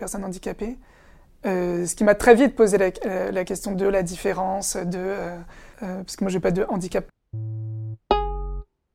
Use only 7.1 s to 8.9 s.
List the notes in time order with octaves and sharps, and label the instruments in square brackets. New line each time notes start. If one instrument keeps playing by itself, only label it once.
[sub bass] A2
[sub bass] F#1 [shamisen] G#4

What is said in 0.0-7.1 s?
personnes handicapées. Euh, ce qui m'a très vite posé la, euh, la question de la différence, de euh, euh, parce que moi j'ai pas de handicap